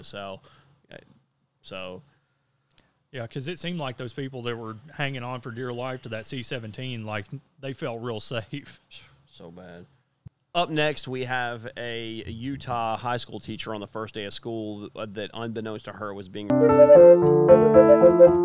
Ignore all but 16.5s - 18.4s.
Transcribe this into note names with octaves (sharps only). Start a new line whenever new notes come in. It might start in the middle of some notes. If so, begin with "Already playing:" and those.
Already playing: C3 D4
A#4
A4
D5
D5
F3 C5
D3
A3 C5
A#4
E4 C5
D5
F3 C5
C5
F3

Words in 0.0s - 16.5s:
to sell. So Yeah, because it seemed like those people that were hanging on for dear life to that C-17, like they felt real safe. so bad. Up next, we have a Utah high school teacher on the first day of school that, unbeknownst to her, was being